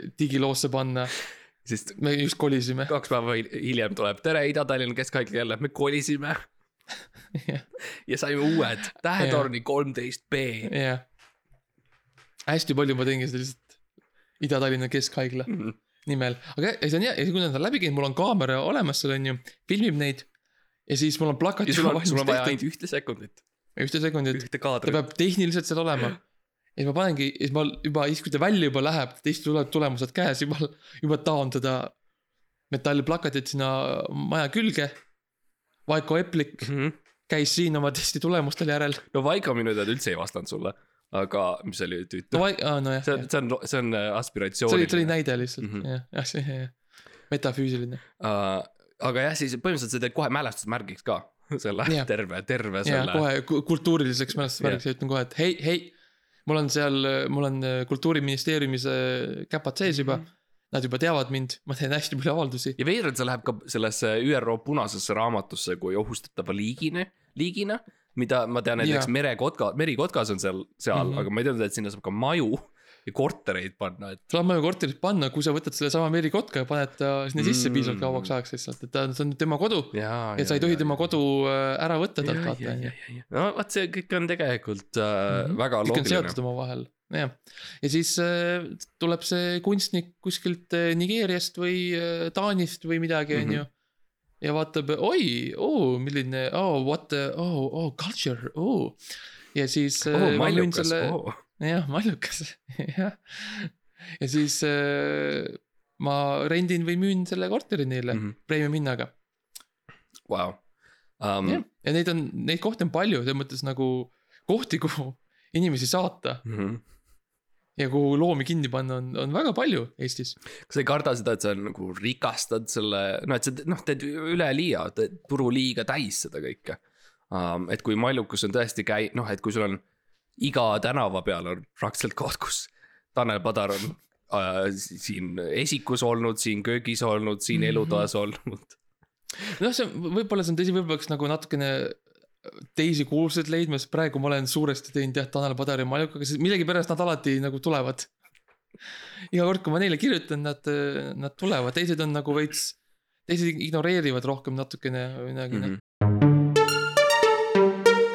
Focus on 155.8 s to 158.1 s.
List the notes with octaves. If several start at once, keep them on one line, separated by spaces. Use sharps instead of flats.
G#2
D3
A4
F6
D5
A#5
A4
G3
A#4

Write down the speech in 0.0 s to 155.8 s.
digiloosse panna, sest me just kolisime. kaks päeva hil- hiljem tuleb, tere Ida-Tallinna Keskhaigla jälle, me kolisime ja saime uued Tähetorni kolmteist B. jah. hästi palju ma teengi seda lihtsalt Ida-Tallinna Keskhaigla Mhm. nimel, aga ja see on hea, ja kui nad on läbi käinud, mul on kaamera olemas seal on ju, filmib neid. ja siis mul on plakat ja sul on, vaja ainult ühte sekundit, ühte sekundit, ühte ta kaadrit. peab tehniliselt seal olema. ja siis ma panengi, siis ma juba, siis kui ta välja juba läheb, teist tuleb tulemused käes, juba, juba taon seda metallplakatit sinna maja külge. Vaiko Eplik käis siin oma testi tulemustel järel. no Vaiko minu teada üldse ei vastanud sulle, aga mis oli no tüütu, Vaik-, aa nojah, see see on, see on, see on äh, oli, see oli näide lihtsalt mm. -hmm. jah, jah, see, jah, metafüüsiline. Uh, aga jah, siis põhimõtteliselt sa teed kohe mälestusmärgiks ka selle Jah. terve, terve selle. kohe ku- kultuuriliseks mälestusmärgiks ja ütlen kohe, et hei, hei. mul on seal, mul on äh, kultuuriministeeriumis äh, käpad sees juba mm. -hmm. Nad juba teavad mind, ma teen hästi palju avaldusi. ja veider, et see läheb ka sellesse ÜRO punasesse raamatusse kui ohustatava liigini, liigina. mida ma tean, näiteks merekotka, merikotkas on seal, seal mm. -hmm. aga ma ei teadnud, et sinna saab ka maju ja kortereid panna, et. saab maju korteris panna, kui sa võtad sellesama Meri Kotka ja paned ta sinna sisse Mm. piisavalt kauaks ajaks lihtsalt, et ta on, see on tema kodu. ja, ja sa ei tohi tema kodu äh, ära võtta talt, vaata on no vot, see kõik on tegelikult äh, mm -hmm. väga kõik on loogiline seotud. omavahel, jah. ja siis äh, tuleb see kunstnik kuskilt äh, Nigeeriast või äh, Taanist või midagi, on Mhm. ju. ja vaatab, oi, oo, milline, oh what the, oh, oh culture, oo. ja siis äh, oh, ma müün mallukas selle- oh.. jah, mallukas, jah. ja siis äh, ma rendin või müün selle korteri neile mm. -hmm. premium hinnaga. Vau. Um, jah, ja neid on, neid kohti on palju, selles mõttes nagu kohti, kuhu inimesi saata Mhm. ja kuhu loomi kinni panna on, on väga palju Eestis. kas sa ei karda seda, et sa nagu rikastad selle, noh, et sa noh, teed üleliia, turu liiga täis seda kõike um,. et kui mallukus on tõesti käi-, noh, et kui sul on iga tänava peal on praktiliselt koht, kus Tanel Padar on äh, siin esikus olnud, siin köögis olnud, siin Mhm. elutoas olnud. noh, see võib-olla see on tõsi, võib-olla peaks nagu natukene teisi kuulsuseid leidma, sest praegu ma olen suuresti teinud jah, Tanel Padari Maljukaga, sest millegipärast nad alati nagu tulevad. iga kord, kui ma neile kirjutan, nad, nad tulevad, teised on nagu veits, teised ignoreerivad rohkem natukene või midagi noh.